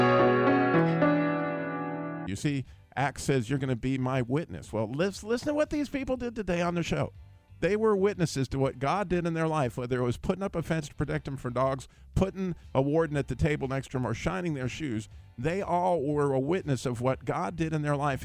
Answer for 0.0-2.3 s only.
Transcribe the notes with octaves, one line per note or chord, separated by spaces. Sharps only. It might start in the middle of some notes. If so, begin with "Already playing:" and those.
Already playing: B2 G#3 C#5
B2
C#4
E3
D4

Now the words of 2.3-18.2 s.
You see, Acts says you're going to be my witness. Well, let's listen to what these people did today on the show. They were witnesses to what God did in their life, whether it was putting up a fence to protect them from dogs, putting a warden at the table next to them, or shining their shoes. They all were a witness of what God did in their life.